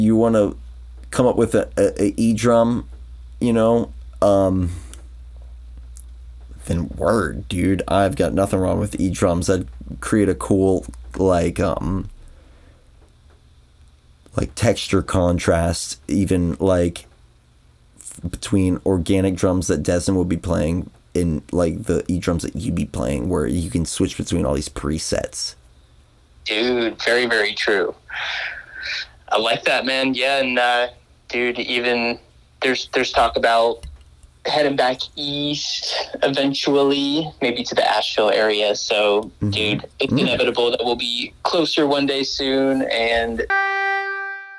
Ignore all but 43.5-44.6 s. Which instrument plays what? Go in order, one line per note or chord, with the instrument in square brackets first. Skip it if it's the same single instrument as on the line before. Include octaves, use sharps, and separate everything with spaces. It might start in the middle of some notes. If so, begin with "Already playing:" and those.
Already playing: [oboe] G4